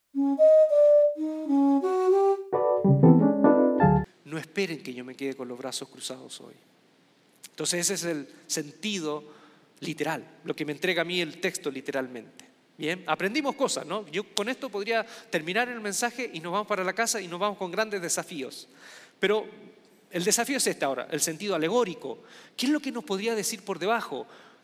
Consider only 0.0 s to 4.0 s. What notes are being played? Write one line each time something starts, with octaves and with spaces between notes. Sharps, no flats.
C#4
D#5
D5
D#4
C#4
F#4
G4
F#4 A4 B4 D5
C#3 G3
E3 B3 C4 G4 A4
G#3 C#4 D4
C4 D4 D#4 F4 A4 B4
D2 F#3 G#4 F5 A5